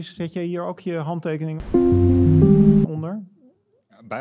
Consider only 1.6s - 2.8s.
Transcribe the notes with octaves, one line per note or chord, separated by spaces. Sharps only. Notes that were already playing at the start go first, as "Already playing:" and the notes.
C4 F4
F#2
C4
D#3
G3 G#3 G4
G#3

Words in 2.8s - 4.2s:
onder? Bij